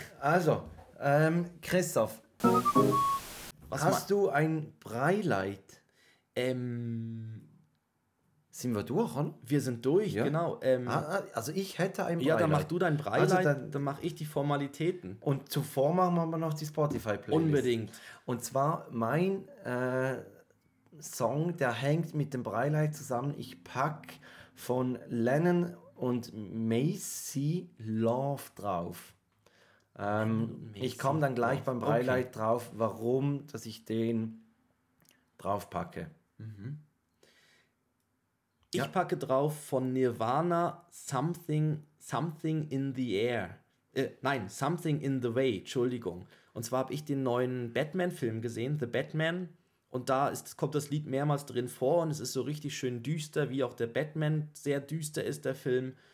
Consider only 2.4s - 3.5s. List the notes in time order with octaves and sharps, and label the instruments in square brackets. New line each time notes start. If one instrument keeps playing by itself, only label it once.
[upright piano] B2 F#3 A#3 [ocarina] E6
[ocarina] D#6
D6
[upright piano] C3 D#3 G#3 [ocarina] C#6
[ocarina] C#6